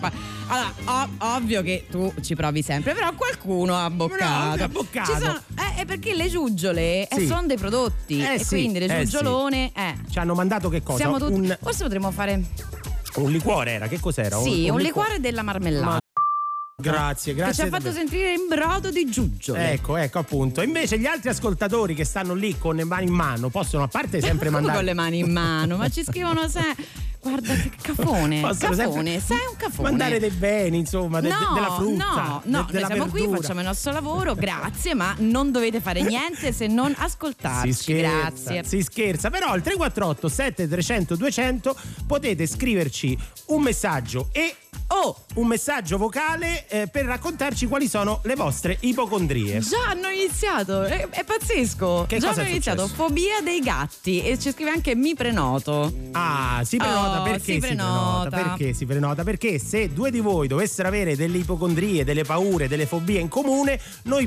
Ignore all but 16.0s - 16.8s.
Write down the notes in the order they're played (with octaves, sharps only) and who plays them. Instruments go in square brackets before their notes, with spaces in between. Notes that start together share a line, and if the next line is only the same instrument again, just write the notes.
[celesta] D6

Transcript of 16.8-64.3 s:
grazie, grazie Che ci ha fatto sentire in brodo di giuggiole. Ecco, ecco appunto. Invece gli altri ascoltatori che stanno lì con le mani in mano possono a parte sempre mandare con le mani in mano, ma ci scrivono se. Guarda che cafone, Possono cafone, sempre sei un cafone. Mandare dei beni, insomma, de- de- no, della frutta, no, de- no, della noi siamo qui, facciamo il nostro lavoro, grazie, ma non dovete fare niente se non ascoltarci. Si scherza, grazie. si scherza, però al 348 7300 200 potete scriverci un messaggio e o un messaggio vocale eh, per raccontarci quali sono le vostre ipocondrie. Già hanno iniziato, è, è pazzesco. Che Già cosa hanno iniziato, fobia dei gatti e ci scrive anche mi prenoto. Ah, si prenota Oh, perché si si prenota. Perché si prenota? Perché se due di voi dovessero avere delle ipocondrie, delle paure, delle fobie in comune, noi